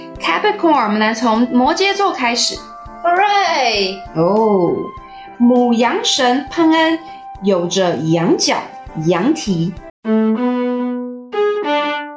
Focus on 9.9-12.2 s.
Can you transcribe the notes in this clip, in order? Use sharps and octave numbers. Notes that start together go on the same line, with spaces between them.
A3
B3
G#4
D4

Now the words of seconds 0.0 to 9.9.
Capricorn。我们来从摩羯座开始。Hooray！哦，oh, 牡羊神潘恩有着羊角、羊蹄、